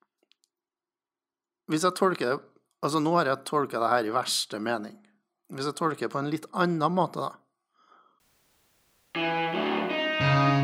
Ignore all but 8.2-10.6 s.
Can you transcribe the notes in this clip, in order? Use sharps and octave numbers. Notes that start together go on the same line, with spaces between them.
E3
A2 F#3
D#4
C#3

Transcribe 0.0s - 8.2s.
Hvis jeg tolker det Altså, nå har jeg tolka det her i verste mening. Hvis jeg tolker det på en litt annen måte, da,